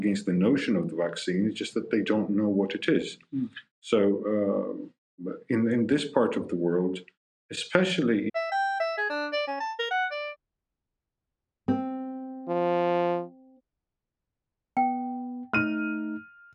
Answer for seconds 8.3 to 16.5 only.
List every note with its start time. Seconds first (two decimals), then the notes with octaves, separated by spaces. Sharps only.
8.35 E5
8.52 G5
8.80 E5
8.98 G#4
9.10 D4
9.33 D5
9.47 C#4
9.60 A5
9.79 A#4
9.91 F#5
10.11 D5
11.68 C4
12.48 F3
14.77 B3 G5
15.53 A3 D#4 F6 D#7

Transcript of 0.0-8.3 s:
against the notion of the vaccine. It's just that they don't know what it is. Mm. So, uh, in in this part of the world, especially